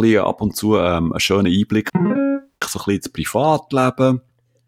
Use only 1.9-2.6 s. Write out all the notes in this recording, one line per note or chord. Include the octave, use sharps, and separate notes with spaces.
F#3
F3
G#3
C4
C#4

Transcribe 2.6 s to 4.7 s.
so ein bisschen ins Privatleben